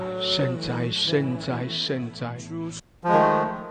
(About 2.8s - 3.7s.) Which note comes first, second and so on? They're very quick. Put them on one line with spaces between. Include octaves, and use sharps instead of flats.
F3 G#3 D#3 A3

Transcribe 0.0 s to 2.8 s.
圣哉，圣哉，圣哉！